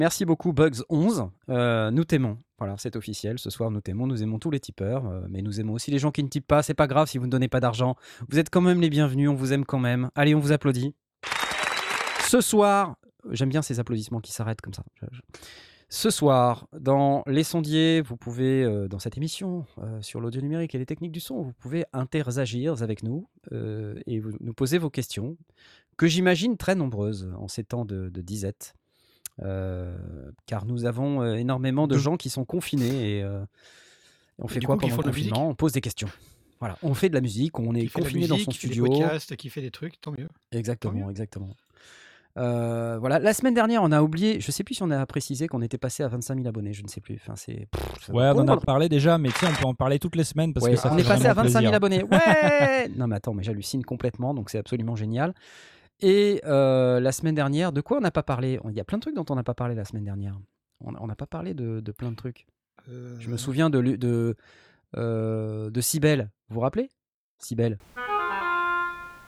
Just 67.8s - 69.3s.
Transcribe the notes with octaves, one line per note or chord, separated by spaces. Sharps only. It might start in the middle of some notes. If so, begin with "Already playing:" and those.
B3
G#4
F4
G3
F4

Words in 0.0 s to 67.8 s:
Merci beaucoup, Bugs11. Euh, nous t'aimons. Voilà, c'est officiel. Ce soir, nous t'aimons. Nous aimons tous les tipeurs, euh, mais nous aimons aussi les gens qui ne typent pas. C'est pas grave si vous ne donnez pas d'argent. Vous êtes quand même les bienvenus. On vous aime quand même. Allez, on vous applaudit. Ce soir, j'aime bien ces applaudissements qui s'arrêtent comme ça. Je- Ce soir, dans Les Sondiers, vous pouvez, euh, dans cette émission euh, sur l'audio numérique et les techniques du son, vous pouvez interagir avec nous euh, et vous, nous poser vos questions, que j'imagine très nombreuses en ces temps de, de disette. Car nous avons énormément de De- gens qui sont confinés et on fait quoi coup, pendant le confinement? On pose des questions. Voilà, on fait de la musique, on est confiné dans son qui fait des studio. podcasts, qui fait des trucs, tant mieux. Exactement, mieux. exactement. Euh, voilà, la semaine dernière, on a oublié, je sais plus si on a précisé qu'on était passé à 25 000 abonnés, je ne sais plus. Enfin, c'est. Ouais, on en a parlé déjà, mais sais, on peut en parler toutes les semaines parce ouais, que ça on fait est passé à vraiment 25 000 plaisir. abonnés. Ouais Non, mais attends, mais j'hallucine complètement, donc c'est absolument génial. Et euh, la semaine dernière, de quoi on n'a pas parlé? Il y a plein de trucs dont on n'a pas parlé la semaine dernière. On n'a pas parlé de, de plein de trucs. Euh, Je me souviens de, de, euh, de Cybèle. Vous vous rappelez? Cybèle.